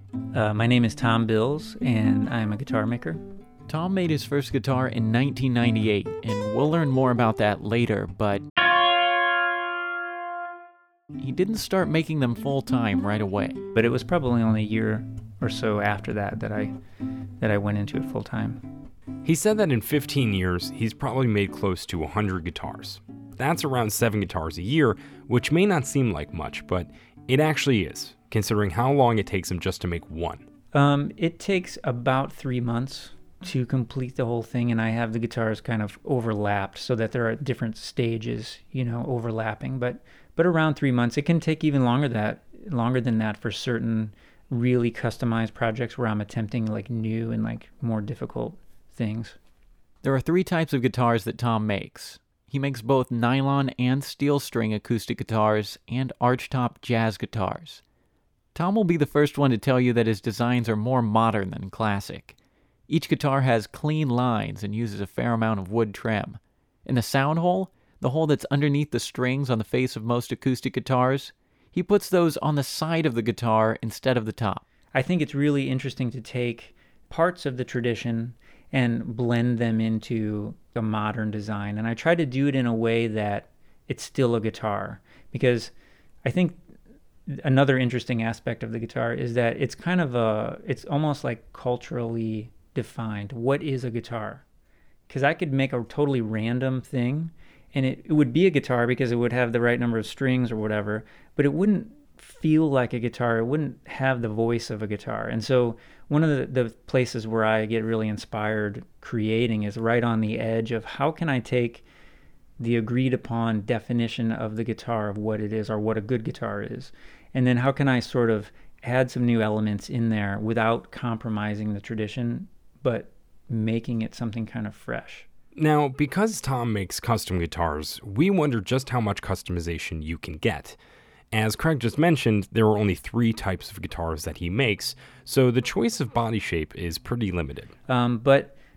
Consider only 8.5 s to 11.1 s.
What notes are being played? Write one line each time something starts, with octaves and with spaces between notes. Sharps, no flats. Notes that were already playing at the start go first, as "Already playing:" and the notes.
F4 C#5